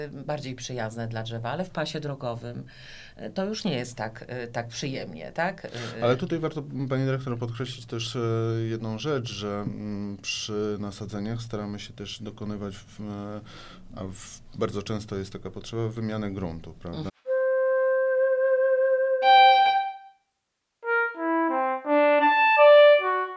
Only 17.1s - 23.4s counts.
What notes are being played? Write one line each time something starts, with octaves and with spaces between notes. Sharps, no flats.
C5
G5
A#4
E4
C4
D4
A5
D5
F#4